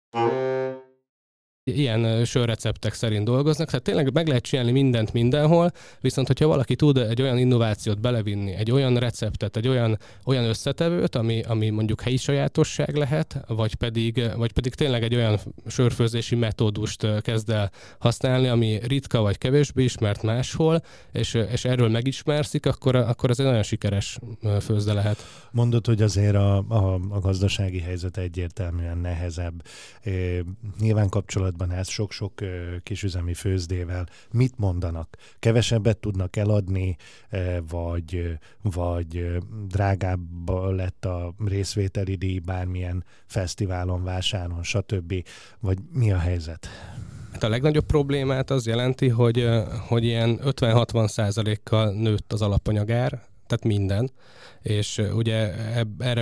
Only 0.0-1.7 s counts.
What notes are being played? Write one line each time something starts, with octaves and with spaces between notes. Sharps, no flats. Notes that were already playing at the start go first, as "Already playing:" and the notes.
A#2
C3